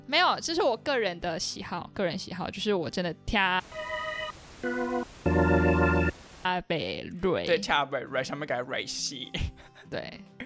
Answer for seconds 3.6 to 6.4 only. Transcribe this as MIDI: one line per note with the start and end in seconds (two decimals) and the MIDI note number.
3.72 4.30 75
3.72 4.30 83
4.63 5.03 59
4.63 5.03 65
4.63 5.03 71
5.26 6.09 40
5.26 6.09 54
5.26 6.09 62
5.26 6.09 65
5.26 6.09 70
5.26 6.09 81